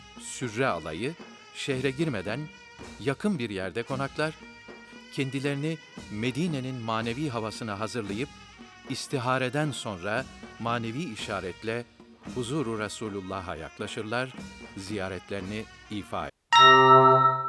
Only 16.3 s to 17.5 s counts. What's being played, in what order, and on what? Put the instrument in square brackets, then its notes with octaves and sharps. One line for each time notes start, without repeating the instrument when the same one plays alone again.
[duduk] C3 [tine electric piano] A#5 A#6 [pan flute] E6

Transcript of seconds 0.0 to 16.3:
sürre alayı şehre girmeden yakın bir yerde konaklar, kendilerini Medine'nin manevi havasına hazırlayıp istihareden sonra manevi işaretle huzuru Resulullah'a yaklaşırlar, ziyaretlerini ifa